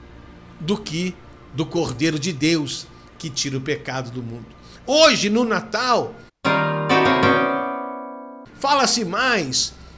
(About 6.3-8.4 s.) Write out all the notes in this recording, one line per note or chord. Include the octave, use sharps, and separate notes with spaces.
D#3 G3 A#3 F4 A#4
D#4 E4 F#4 G4 A4 D5
C3 A#3 C4 C#5 F#5
B3 C#4 C5 D5 G5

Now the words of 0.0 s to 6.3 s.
do que do Cordeiro de Deus que tira o pecado do mundo. Hoje, no Natal,